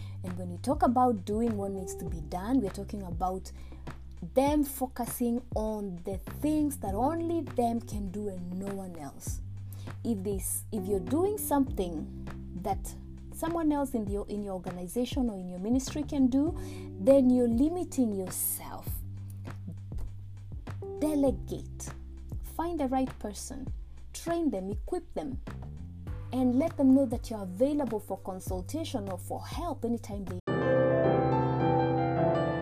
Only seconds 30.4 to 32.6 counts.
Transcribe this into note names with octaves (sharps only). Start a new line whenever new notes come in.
E1 E2 C3 D5
C5
D5
E5
D2 C3 E3 G5
A5
A5
E2 C3 E3 G5
G5
F5
E2 D3 F3 E5
D5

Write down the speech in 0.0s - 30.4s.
And when we talk about doing what needs to be done, we're talking about them focusing on the things that only them can do and no one else. If this if you're doing something that someone else in the in your organization or in your ministry can do, then you're limiting yourself. Delegate. Find the right person. Train them, equip them, and let them know that you're available for consultation or for help anytime they